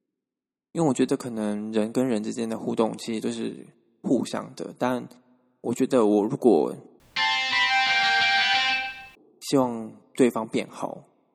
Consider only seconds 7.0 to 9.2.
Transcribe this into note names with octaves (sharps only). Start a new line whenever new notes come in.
C4 A5
C4 B5
G5
A#3 G5
A#3
A#3
B3
C4